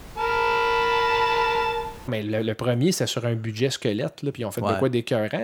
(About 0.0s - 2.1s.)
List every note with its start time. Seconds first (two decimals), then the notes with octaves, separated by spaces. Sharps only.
0.17 A#4 A5 B5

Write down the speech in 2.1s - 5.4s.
mais le, le premier, c'était sur un budget squelette, là, puis ils ont fait de quoi d'écœurant.